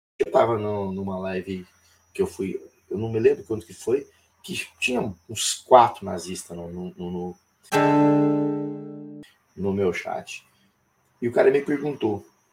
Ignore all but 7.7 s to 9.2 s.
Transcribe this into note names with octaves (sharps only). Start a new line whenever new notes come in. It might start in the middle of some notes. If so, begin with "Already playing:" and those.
D3 G#3 A4 E5 G5 G#5